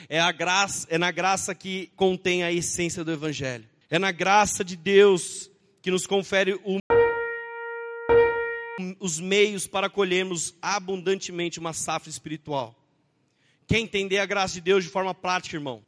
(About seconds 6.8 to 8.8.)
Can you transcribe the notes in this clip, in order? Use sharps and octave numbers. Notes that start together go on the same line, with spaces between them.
A#4
A#4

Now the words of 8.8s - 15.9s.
os meios para colhermos abundantemente uma safra espiritual. Quer entender a graça de Deus de forma prática, irmão?